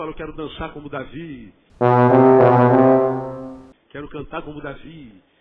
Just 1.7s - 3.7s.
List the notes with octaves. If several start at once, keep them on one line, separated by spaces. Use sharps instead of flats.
B2
C3
B2
C3